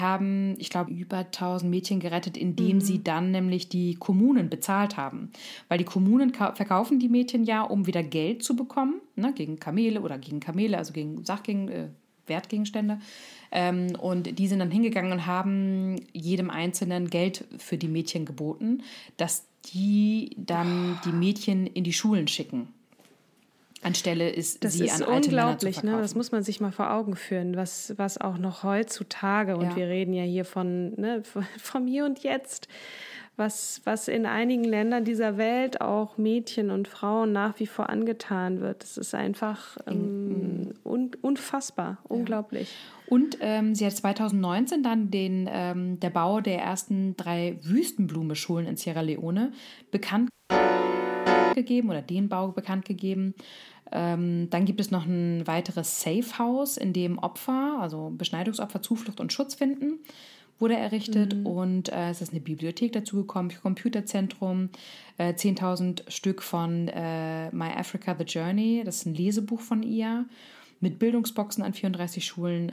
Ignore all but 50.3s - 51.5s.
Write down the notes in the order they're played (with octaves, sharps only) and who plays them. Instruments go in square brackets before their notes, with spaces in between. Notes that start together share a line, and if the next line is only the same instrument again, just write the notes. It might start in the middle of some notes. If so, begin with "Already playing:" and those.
[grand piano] F#3 B3 D4 F4 A4
F#3 B3 D4 F4 A4